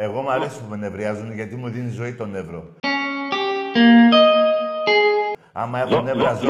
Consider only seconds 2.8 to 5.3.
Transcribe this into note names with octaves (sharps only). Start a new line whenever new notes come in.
C#4
G4
A#3
D#5
G#4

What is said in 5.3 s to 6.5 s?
Άμα έχω Δώ- νεύρα δώ- ζω.